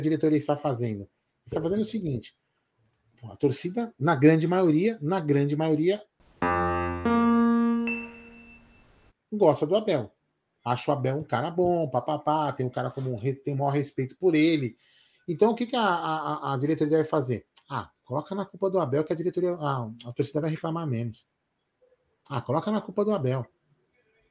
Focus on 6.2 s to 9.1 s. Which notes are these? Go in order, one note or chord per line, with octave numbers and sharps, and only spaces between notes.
F2
A#3
E7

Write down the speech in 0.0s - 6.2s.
diretoria está fazendo? Está fazendo o seguinte: a torcida, na grande maioria, na grande maioria,